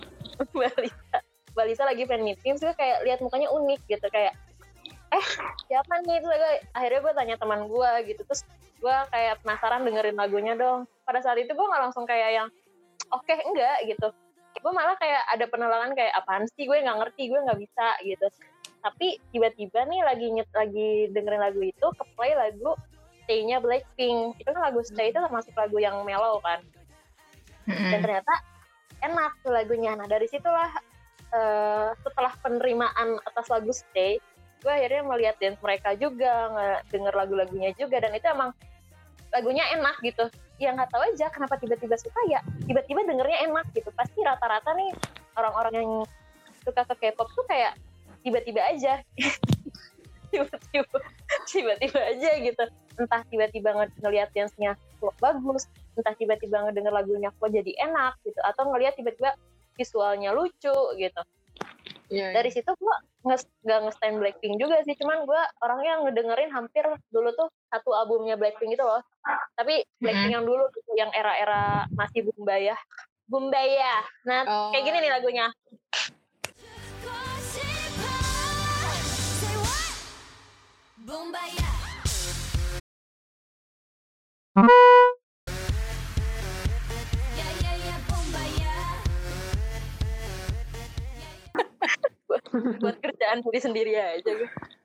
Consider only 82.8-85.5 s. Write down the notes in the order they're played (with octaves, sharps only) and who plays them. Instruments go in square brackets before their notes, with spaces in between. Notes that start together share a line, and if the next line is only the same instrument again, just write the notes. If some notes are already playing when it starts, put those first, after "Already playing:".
[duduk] G3
A#3
B4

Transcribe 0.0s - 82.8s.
Mbak Lisa. Lagi fan meeting gue kayak lihat mukanya unik gitu kayak eh siapa nih? Gue, akhirnya gue tanya teman gue gitu terus gue kayak penasaran dengerin lagunya dong. Pada saat itu gue nggak langsung kayak yang oke enggak gitu. Gue malah kayak ada penolakan kayak apaan sih? Gue nggak ngerti gue nggak bisa gitu. Tapi tiba-tiba nih lagi nyet lagi dengerin lagu itu ke play lagu Stay-nya Blackpink. Itu kan lagu Stay itu termasuk lagu yang mellow kan dan ternyata enak tuh lagunya. Nah dari situlah eh, setelah penerimaan atas lagu Stay gue akhirnya melihat dance mereka juga denger lagu-lagunya juga dan itu emang lagunya enak gitu. Ya nggak tahu aja kenapa tiba-tiba suka ya tiba-tiba dengernya enak gitu. Pasti rata-rata nih orang-orang yang suka ke K-pop tuh kayak tiba-tiba aja. Tiba-tiba tiba-tiba aja gitu. Entah tiba-tiba nge- ngelihat dance-nya bagus entah tiba-tiba ngedenger lagunya kok jadi enak gitu atau ngelihat tiba-tiba visualnya lucu gitu. Iya, dari situ gua nge- nggak nge-stand Blackpink juga sih cuman gua orangnya yang ngedengerin hampir dulu tuh satu albumnya Blackpink itu loh. Tapi Blackpink yang dulu gitu, yang era-era masih Bumbaya. Bumbaya. Nah Oh. kayak gini nih lagunya